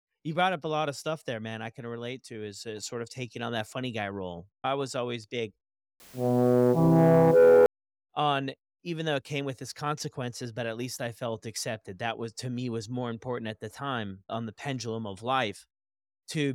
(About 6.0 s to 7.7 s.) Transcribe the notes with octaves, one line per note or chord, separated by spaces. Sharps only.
B2
C3 E3
B2 G#4 B4